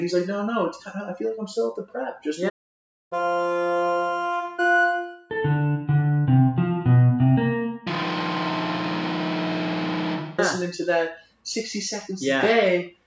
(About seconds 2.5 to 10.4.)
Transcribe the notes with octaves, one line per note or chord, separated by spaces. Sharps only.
F3 F4
F4 F#6
A4
D3
D3
C3
F3
B2
C3
A#3
D#3 F3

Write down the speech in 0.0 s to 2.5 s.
He's like, "No, no, it's kind of. I feel like I'm still at the prep, just Yeah.